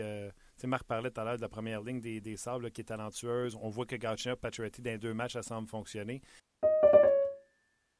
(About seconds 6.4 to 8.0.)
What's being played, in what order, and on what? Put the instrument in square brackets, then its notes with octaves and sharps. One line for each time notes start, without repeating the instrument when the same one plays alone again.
[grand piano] D#5
D5
D5
C#5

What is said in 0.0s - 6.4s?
tu sais, Marc parlait tout à l'heure de la première ligne des, Sables qui est talentueuse. On voit que Gauthier Pacioretty, dans deux matchs, ça semble fonctionner.